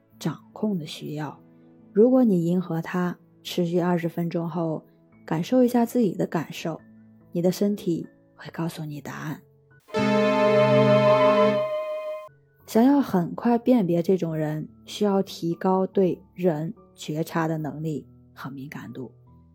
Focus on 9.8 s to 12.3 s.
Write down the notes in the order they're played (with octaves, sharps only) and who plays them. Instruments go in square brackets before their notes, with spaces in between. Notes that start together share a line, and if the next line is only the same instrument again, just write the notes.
[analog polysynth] C3 G#3 A4 [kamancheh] D#5 C6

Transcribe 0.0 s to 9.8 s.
掌控的需要。如果你迎合他，持续二十分钟后，感受一下自己的感受，你的身体会告诉你答案。